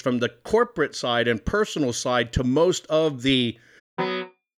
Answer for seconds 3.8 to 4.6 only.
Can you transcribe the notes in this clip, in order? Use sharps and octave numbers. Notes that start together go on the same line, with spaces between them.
F#3 B3